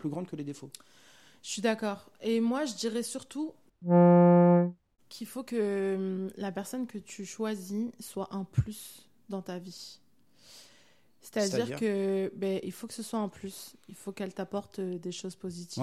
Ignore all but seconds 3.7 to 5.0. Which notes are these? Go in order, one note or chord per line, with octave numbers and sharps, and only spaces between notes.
F3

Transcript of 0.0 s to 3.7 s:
plus grandes que les défauts. Je suis d'accord. Et moi, je dirais surtout